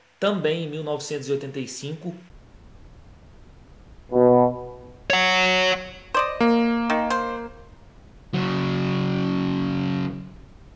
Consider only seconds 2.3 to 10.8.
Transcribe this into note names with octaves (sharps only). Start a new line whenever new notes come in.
B2
C#5 F#5
C5 D5 D#5
A#3
D#3
C5
C#3 F#3